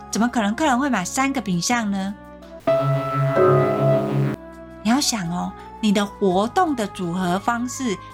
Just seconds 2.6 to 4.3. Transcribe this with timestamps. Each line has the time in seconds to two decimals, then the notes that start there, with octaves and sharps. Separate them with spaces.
2.67 C#3 E5 D#6
3.36 G#2 F#4 C#5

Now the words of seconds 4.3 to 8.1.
你要想哦，你的活动的组合方式